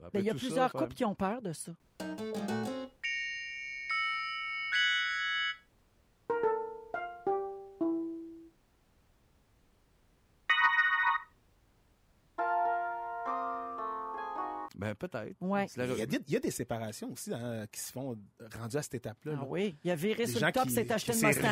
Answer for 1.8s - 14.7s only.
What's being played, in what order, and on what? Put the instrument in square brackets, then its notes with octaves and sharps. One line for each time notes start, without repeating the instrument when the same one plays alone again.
[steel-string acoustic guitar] F#2 D#4
A3 A4
F3 G3 G#3
A#2 A3 F#4
C4 C#4 F#4
[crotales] A#6 C#7 D7 F7
E6 A#6 C#7
F#6 G#6 B6 C#7 F#7
[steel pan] A#4
A4
F5
G4
E4
[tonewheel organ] A#5 B5 C#6 D#6 F#6 A#6
[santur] F4 A#4 F5 A5
A#4
C4 D6 D#6
A3
G#4 G#5
D#4 F#4